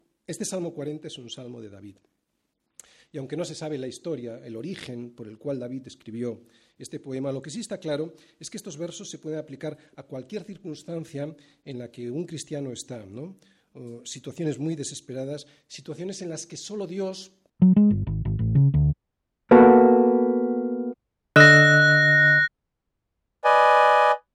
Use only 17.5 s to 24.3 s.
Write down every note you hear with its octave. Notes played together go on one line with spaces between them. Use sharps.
F#3
G#3
G1
G#1
G#1
A1
C#3
D2
A#3 B3 F#4 A4
D3 D#5 E6 F#6 A#6
B4 D5 D#5 G#5